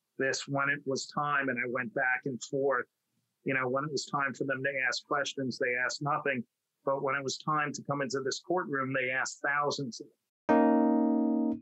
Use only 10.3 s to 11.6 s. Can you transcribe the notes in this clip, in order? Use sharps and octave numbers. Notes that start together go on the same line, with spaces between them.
A#3 C#4 D#4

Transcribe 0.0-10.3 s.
this when it was time and I went back and forth. You know, when it was time for them to ask questions, they asked nothing. But when it was time to come into this courtroom, they asked thousands.